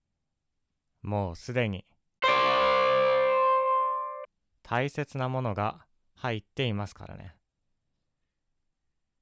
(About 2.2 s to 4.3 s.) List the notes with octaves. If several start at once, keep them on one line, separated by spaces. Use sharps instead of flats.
C5 D5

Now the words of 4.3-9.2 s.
大切なものが入っていますからね。